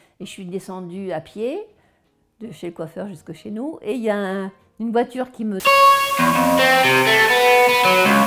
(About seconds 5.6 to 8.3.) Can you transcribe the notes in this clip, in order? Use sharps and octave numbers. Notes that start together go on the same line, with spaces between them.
C#5
E2
F2
C4
C3
A3
B3
B3
F#3
C#2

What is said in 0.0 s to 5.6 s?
et je suis descendue à pied de chez le coiffeur jusque chez nous, et il y a une voiture qui me